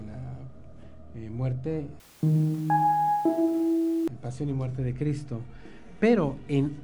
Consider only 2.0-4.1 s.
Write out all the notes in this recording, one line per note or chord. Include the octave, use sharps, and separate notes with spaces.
D#3
G#5
E4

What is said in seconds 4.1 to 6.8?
pasión y muerte de Cristo. Pero en